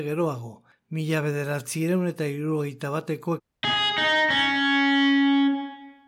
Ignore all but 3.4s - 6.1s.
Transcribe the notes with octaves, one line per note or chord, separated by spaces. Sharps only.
G#4
D#4
C#4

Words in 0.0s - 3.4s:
geroago, mila bederatzireun eta irurogeita bateko